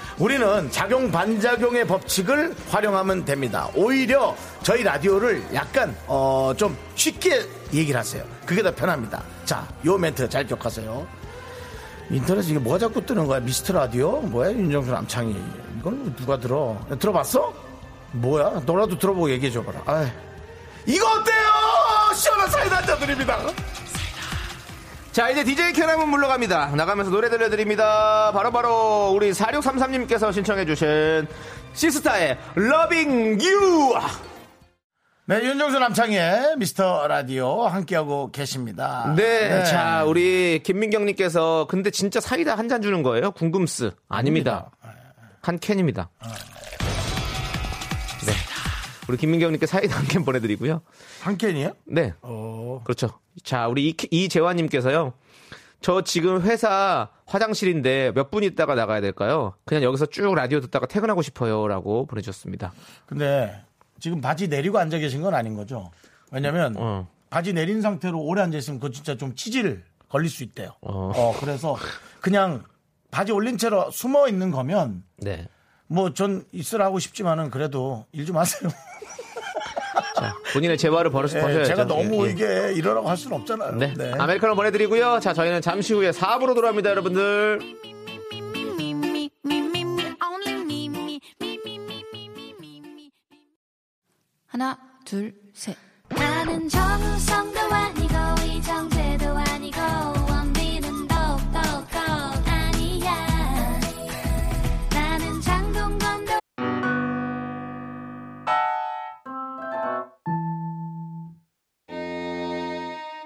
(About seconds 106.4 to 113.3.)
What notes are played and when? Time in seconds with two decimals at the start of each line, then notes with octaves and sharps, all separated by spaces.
106.58 G2 B2
106.83 G1 B3 C#6 F#6
108.47 D#5 F#5 G#5 A5 B5 E6
109.26 C4
109.58 E5 G5
109.71 C5 E5 G#5 A5
109.83 B2 F#5 C#6
110.26 E3 A5
111.89 F2 D#4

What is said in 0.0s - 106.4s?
우리는 작용 반작용의 법칙을 활용하면 됩니다. 오히려 저희 라디오를 약간, 어, 좀 쉽게 얘기를 하세요. 그게 더 편합니다. 자, 요 멘트 잘 기억하세요. 인터넷에 이게 뭐가 자꾸 뜨는 거야? 미스터 라디오? 뭐야? 윤정수 남창희. 이건 누가 들어? 들어봤어? 뭐야? 너라도 들어보고 얘기해줘봐라. 아이. 이거 어때요? 시원한 사이다 한잔 드립니다. 자, 이제 DJ 캐나문 물러갑니다. 나가면서 노래 들려드립니다. 바로 바로 우리 4633님께서 신청해주신 시스타의 Loving You! 네, 윤정수 남창의 미스터 라디오 함께하고 계십니다. 네, 자, 우리 김민경님께서 근데 진짜 사이다 한잔 주는 거예요? 궁금스. 아닙니다. 한 캔입니다. 네. 우리 김민경님께 사이다 한캔 보내드리고요. 한 캔이요? 네. 어, 그렇죠. 자, 우리 이, 이재환님께서요. 저 지금 회사 화장실인데 몇분 있다가 나가야 될까요? 그냥 여기서 쭉 라디오 듣다가 퇴근하고 싶어요. 라고 보내주셨습니다. 근데 지금 바지 내리고 앉아 계신 건 아닌 거죠? 왜냐면 어. 바지 내린 상태로 오래 앉아 있으면 그거 진짜 좀 치질 걸릴 수 있대요. 어. 어, 그래서 그냥 바지 올린 채로 숨어 있는 거면 네. 뭐전 있으라 하고 싶지만은 그래도 일좀 하세요. 자, 본인의 재화를 벌어서 예, 버셔야죠. 제가 너무 예, 예. 이게 예. 이러라고 할 수는 없잖아요. 네. 네. 아메리카노 보내드리고요. 자, 저희는 잠시 후에 4부로 돌아옵니다, 여러분들. 하나, 둘, 셋. 나는 정우성도 아니고, 이정재도 아니고,